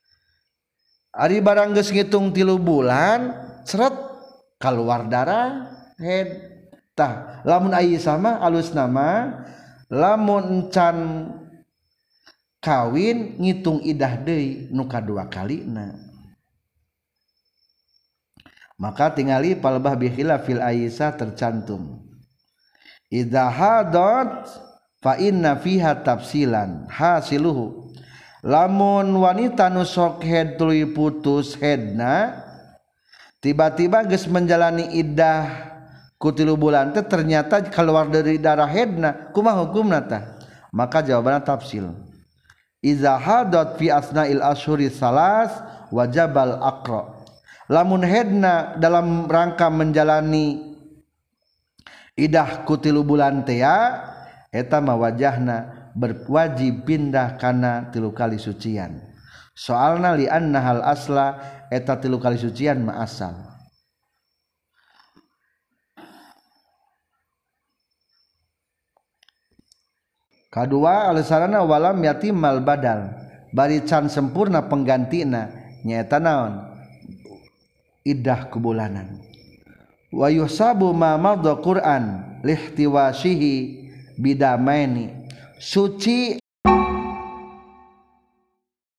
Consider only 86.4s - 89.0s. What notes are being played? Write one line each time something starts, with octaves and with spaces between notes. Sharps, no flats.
C#2 B3 F#4 G5 A5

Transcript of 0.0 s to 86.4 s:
Ari barang geus ngitung tilu bulan seret keluar darah head. Tah lamun Aisyah mah alus nama lamun can kawin ngitung idah deui nu kadua kalina. Maka tinggali palbah bihila fil Aisah tercantum. Idza hadat fa inna fiha tafsilan hasiluhu. Lamun wanita nu sok head tuluy putus headna tiba-tiba geus menjalani iddah kutilu bulan teh ternyata keluar dari darah headna kumaha hukumna tah? Maka jawabannya tafsil iza hadat fi asnail ashuri salas wajabal akro lamun hedna dalam rangka menjalani idah kutilu bulan tea eta wajahna berwajib pindah kana tilu kali sucian. Soalna li annahal asla eta tilu kali sucian ma asal. kedua alasanana walam yati mal badal barican sempurna penggantina nyaeta naon? Idah kebulanan wa yusabu ma madha Qur'an lihtiwasihi bidamaini. Suci